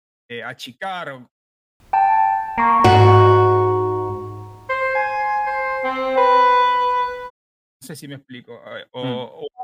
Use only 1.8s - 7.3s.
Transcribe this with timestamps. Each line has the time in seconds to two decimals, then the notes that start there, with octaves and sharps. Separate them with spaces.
1.93 G5 A5
2.58 A#3 A#5 C#6
2.84 G#2 F#4
4.69 C5
4.95 G#5
5.46 C5
5.84 C4
6.17 B4